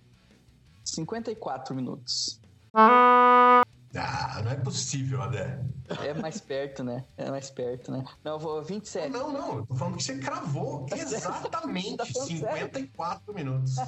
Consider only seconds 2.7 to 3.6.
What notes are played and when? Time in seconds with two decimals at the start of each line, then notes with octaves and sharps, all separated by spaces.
2.76 A3
2.88 B3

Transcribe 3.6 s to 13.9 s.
Ah, não é possível, Adé. É mais perto, né? É mais perto, né? Não, eu vou 27. Não, não, eu tô falando que você cravou exatamente Tá falando 54 minutos.